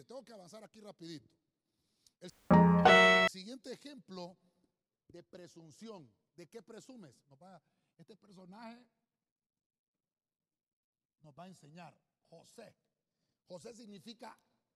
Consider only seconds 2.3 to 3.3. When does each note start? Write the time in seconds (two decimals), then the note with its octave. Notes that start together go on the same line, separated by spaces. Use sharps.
2.51 F2 G#3 A#5
2.85 F#3 A#4 E5 F#5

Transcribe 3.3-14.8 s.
siguiente ejemplo de presunción. ¿De qué presumes? Este personaje nos va a enseñar. José. José significa